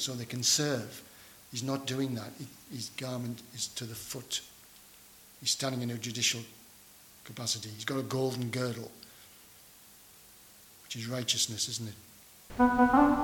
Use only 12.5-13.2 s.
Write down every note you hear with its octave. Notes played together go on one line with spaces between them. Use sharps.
B3
B3
C4
D4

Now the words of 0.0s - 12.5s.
So they can serve. He's not doing that. His garment is to the foot. He's standing in a judicial capacity. He's got a golden girdle, which is righteousness, isn't it?